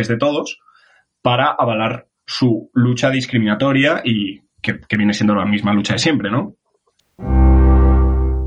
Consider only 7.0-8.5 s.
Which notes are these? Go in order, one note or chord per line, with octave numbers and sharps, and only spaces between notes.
C2 G2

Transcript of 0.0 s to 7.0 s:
es de todos, para avalar su lucha discriminatoria y que, que viene siendo la misma lucha de siempre, ¿no?